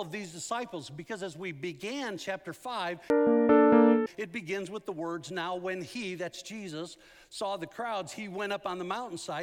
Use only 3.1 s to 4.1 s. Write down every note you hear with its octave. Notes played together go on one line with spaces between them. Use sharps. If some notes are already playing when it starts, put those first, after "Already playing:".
Already playing: D4 A#4
A#3
D4 A4
A#3